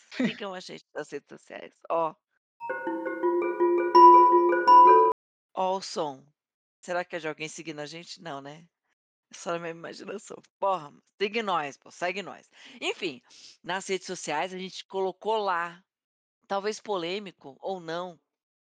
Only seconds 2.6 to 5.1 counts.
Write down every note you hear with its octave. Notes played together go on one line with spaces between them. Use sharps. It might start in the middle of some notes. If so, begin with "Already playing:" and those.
Already playing: A#5
G4 C5
E4
G4 C5
F4
G#4 C5
F4
G#4 C5
F4 B5
G#4 C5
F4
G#4 C5
D#4 B5
F#4 A4 C#5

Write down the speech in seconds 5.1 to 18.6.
ó o som. Será que é de alguém seguindo a gente? Não, né? É só na minha imaginação. Porra, segue nós, pô, segue nós. Enfim, nas redes sociais a gente colocou lá, talvez polêmico ou não,